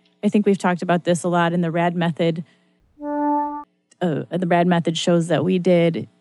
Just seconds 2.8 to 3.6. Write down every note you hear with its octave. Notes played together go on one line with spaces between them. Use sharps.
D4